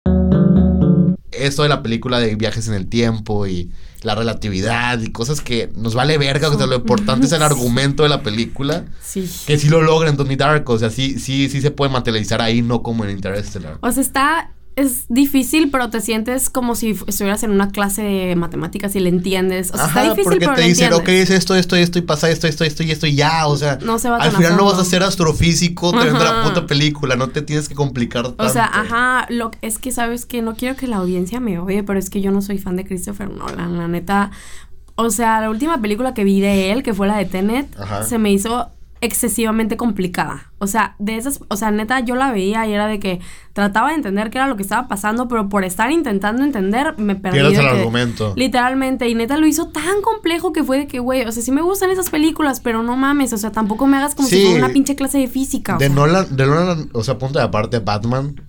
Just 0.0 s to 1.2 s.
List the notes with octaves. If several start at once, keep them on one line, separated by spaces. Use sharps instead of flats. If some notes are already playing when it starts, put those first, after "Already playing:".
D#2 F#3
D3 F3 G3
D#2 F#3
D3 F3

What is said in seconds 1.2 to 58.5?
eso de la película de viajes en el tiempo y la relatividad y cosas que nos vale verga, o sea, lo importante es el argumento de la película, Sí. que sí lo logra en Donnie Darko, o sea, sí, sí, sí se puede materializar ahí, no como en Interstellar. O sea, está. Es difícil, pero te sientes como si estuvieras en una clase de matemáticas y le entiendes. O sea, está difícil, porque pero te dicen, ok, es esto, esto, esto, y pasa esto, esto, esto y esto, y ya, o sea, No se va al final no vas a ser astrofísico teniendo la puta película, no te tienes que complicar tanto. O sea, ajá, lo, es que sabes que no quiero que la audiencia me odie, pero es que yo no soy fan de Christopher Nolan, la neta. O sea, la última película que vi de él, que fue la de Tenet, Ajá. se me hizo excesivamente complicada. O sea, de esas, o sea, neta, yo la veía y era de que trataba de entender qué era lo que estaba pasando, pero por estar intentando entender, me perdí. Pierdes de el que- argumento. Literalmente, y neta lo hizo tan complejo que fue de que, güey, o sea, sí me gustan esas películas, pero no mames, o sea, tampoco me hagas como Sí. si fuera una pinche clase de física. o De sea. Nolan, de Nolan, o sea, punto de aparte, Batman,